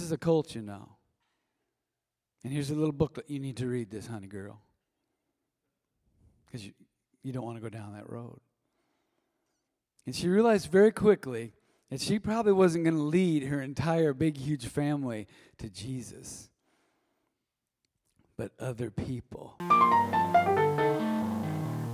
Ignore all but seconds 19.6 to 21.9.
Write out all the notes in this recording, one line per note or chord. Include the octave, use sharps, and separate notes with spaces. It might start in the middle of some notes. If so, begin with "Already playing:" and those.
Already playing: F3
A#3 D6
C6
G2 A#5
F3 A5
G2 F5
G4
D3 A4
D#4 A4
A3
G2
D#3
A#2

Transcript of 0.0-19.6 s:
is a cult, you know. And here's a little booklet. You need to read this, honey girl. Because you, you don't want to go down that road. And she realized very quickly that she probably wasn't going to lead her entire big, huge family to Jesus. But other people